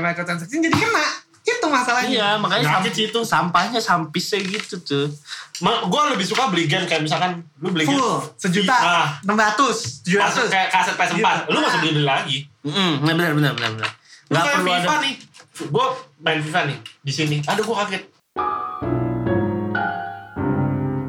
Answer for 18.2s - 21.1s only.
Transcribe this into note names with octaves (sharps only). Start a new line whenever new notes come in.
F#4 G#5 D6 D#6
B1 D4 E4 F4
G#2 F3 F#3 C#5 G#6
F5 G5 G#5 F6 F#6
C#2 G2 C3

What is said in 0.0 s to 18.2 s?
microtransaction jadi kena. Itu masalahnya. iya makanya Nyakit sih itu. sampahnya sampisnya gitu tuh gue lebih suka beli game kayak misalkan lu beli game Full sejuta, Nah. enam ratus, tujuh ratus. kayak kaset PS4 Iya. lu gak usah beli beli lagi Mm, benar benar benar benar lu nggak perlu FIFA ada nih gue main FIFA nih di sini ada gue kaget